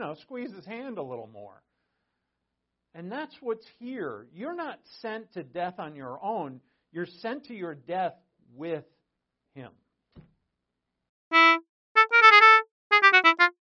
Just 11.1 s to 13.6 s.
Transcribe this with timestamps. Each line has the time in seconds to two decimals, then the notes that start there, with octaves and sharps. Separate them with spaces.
11.33 E4
11.97 A4
12.13 A#4
12.22 A4
12.32 G#4
12.41 A4
12.92 G#4
13.03 G4
13.13 F#4
13.25 E4
13.40 F4